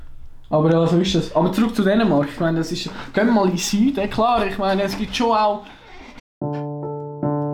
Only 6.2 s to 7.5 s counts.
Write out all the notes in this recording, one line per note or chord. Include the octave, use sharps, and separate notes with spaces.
D3
A4
D3